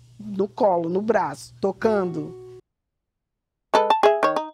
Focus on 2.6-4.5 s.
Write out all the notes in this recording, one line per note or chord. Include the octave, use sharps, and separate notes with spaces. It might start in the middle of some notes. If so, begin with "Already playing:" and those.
G#3 A4 B4
A5
G#4 E5
D#3 C#5
D#4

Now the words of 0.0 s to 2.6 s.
no colo, no braço, tocando.